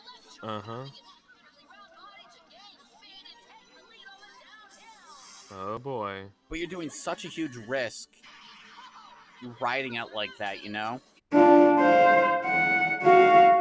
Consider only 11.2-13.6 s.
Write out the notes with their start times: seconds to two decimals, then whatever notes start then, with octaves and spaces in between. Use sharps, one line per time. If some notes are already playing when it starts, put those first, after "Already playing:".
11.33 D4 F4
11.79 C5 F5
12.45 F#5
13.03 F#4 F5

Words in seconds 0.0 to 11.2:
Uh huh. Oh boy. But you're doing such a huge risk. You're riding it like that, you know?